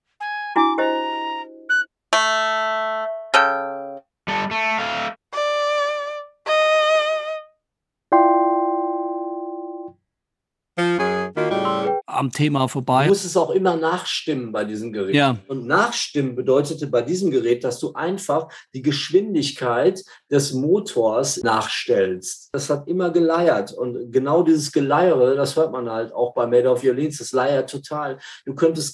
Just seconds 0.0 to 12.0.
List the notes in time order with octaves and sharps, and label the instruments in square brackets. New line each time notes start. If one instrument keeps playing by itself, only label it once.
[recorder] G#5
[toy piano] D4 E4 F#4 [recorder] D6
[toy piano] G4 C5 D#5 [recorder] A#5
[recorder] F#6
[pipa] A3
C#3 A4 G5
[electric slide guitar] G3 A4
A3
A3 A4 F5
[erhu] D5
D#5
[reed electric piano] E4 F4 D5 G5 C6
[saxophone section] F3
F#2 G#4
[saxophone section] D#3 A#3 [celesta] F4 F#4 D#5
[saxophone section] A2 C#3 G3
[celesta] C6 E6
G#4 B4 G5